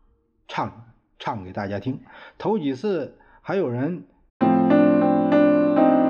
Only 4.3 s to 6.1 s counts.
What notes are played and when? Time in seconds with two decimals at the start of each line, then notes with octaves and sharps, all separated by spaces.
4.41 A2 F3 C4
4.70 D4
5.01 C4
5.32 D4
5.76 C4 D#4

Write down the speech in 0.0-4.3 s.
唱唱给大家听。头几次还有人